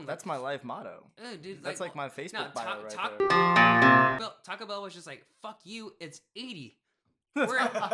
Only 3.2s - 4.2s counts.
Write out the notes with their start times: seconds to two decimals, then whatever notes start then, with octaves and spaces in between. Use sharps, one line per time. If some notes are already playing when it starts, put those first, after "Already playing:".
Already playing: G4
3.30 F3
3.56 A#2
3.82 C3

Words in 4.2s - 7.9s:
Bell. Taco Bell was just like, "Fuck you, it's 80. We're